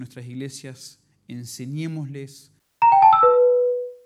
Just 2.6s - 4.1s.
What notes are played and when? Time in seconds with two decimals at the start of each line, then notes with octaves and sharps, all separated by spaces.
2.82 A#5
2.92 G5
3.02 A5
3.13 E6
3.23 B4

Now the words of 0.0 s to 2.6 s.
nuestras iglesias, enseñémosles